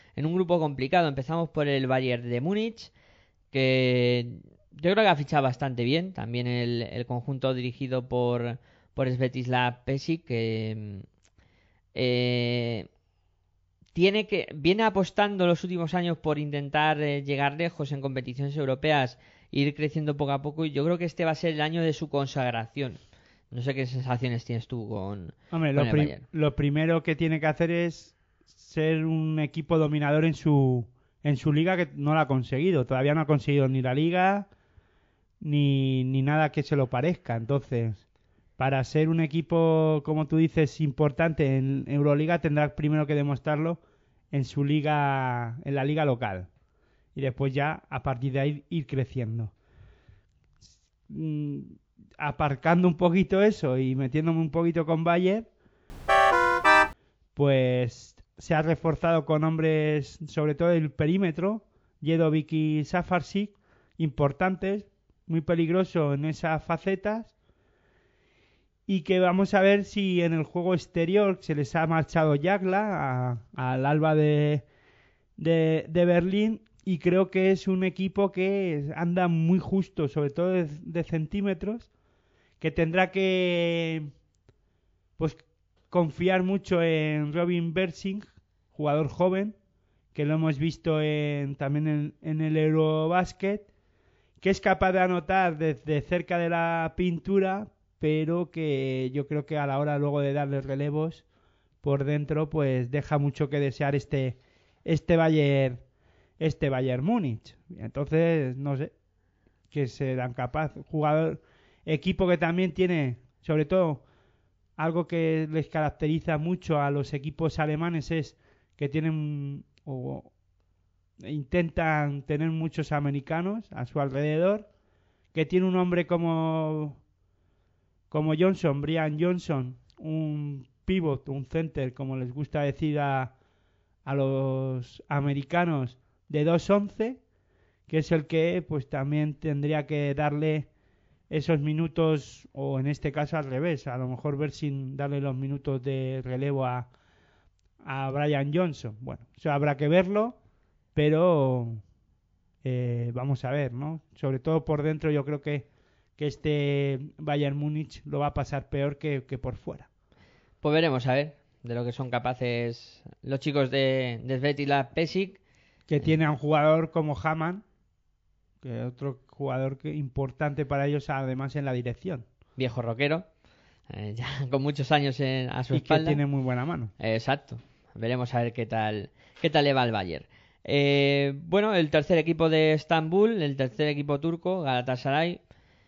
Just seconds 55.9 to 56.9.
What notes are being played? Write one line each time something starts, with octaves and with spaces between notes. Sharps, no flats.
G4 C#5 D5 E5 G5
F4 B4
D#4 G4 A5 B5 D6 E6